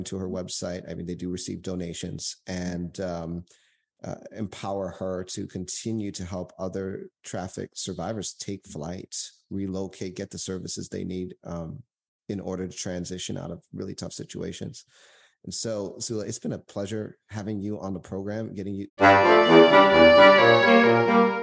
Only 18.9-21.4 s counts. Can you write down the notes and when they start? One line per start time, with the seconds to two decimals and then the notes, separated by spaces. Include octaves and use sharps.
19.01 G2 D5
19.23 F3 A3
19.47 E2
19.70 C#3 G3 D4 G4
19.92 E2 D5
20.16 C#3 G3 D4 G4
20.38 A#2 C#5
20.61 G3 A#3
20.83 A#2 A#4
21.06 G3 A#3